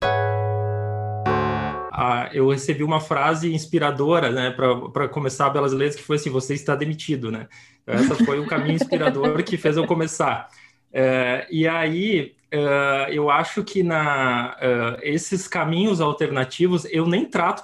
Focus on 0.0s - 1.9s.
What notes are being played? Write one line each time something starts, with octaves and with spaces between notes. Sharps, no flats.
G#2 G#4 B4 C#5 E5 F#5
D2 F#4 A4 C5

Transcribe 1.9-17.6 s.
eu recebi uma frase inspiradora, né, para começar a Belas Letras, que foi assim: você está demitido, né? Essa foi o caminho inspirador que fez eu começar. É, e aí, é, eu acho que na, é, esses caminhos alternativos, eu nem trato